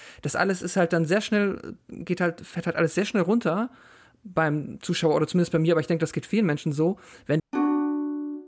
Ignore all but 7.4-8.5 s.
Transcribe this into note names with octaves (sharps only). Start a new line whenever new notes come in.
D4 F#4